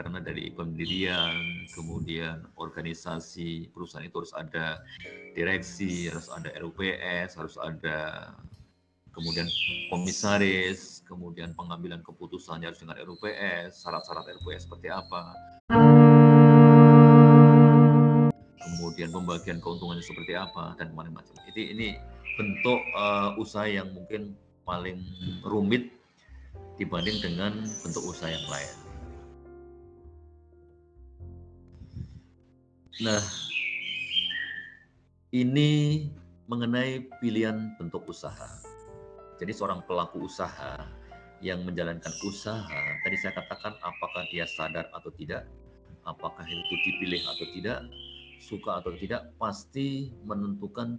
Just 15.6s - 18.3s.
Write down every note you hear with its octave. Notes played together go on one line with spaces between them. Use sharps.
D3 A#3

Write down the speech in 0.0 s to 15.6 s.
karena dari pendirian, kemudian organisasi perusahaan itu harus ada direksi, harus ada RUPS, harus ada kemudian komisaris, kemudian pengambilan keputusannya harus dengan RUPS, syarat-syarat RUPS seperti apa,